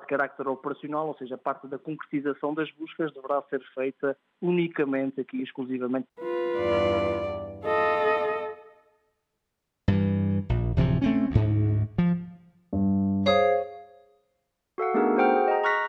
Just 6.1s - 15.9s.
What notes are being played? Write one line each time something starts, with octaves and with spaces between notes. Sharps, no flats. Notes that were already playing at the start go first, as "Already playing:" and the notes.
F4 B4
E2 G2 D5
F4 A4 D#5
G2 E3
A#1
D1 C3 E3 F3
A3 C4 C#4
D2 G#2
F3
G2
G#4 C5 C#5 F5 D#6
F#4 A4 F5 F#5
A3 B3 D4 D#4 G#4 A#4
F#4 A4 C5 F#5 G5 F6
G#4
D#5 A#5
A#5 C#6 F6 F#6 A#6 B6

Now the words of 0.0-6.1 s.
de carácter operacional, ou seja, parte da concretização das buscas deverá ser feita unicamente aqui, exclusivamente,